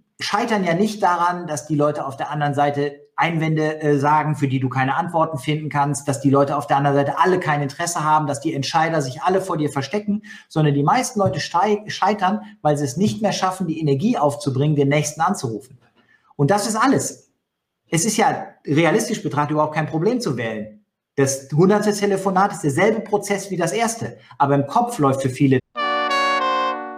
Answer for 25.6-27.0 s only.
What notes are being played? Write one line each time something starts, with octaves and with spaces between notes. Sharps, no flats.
A#3 D4 F#4 D5
C#5
C5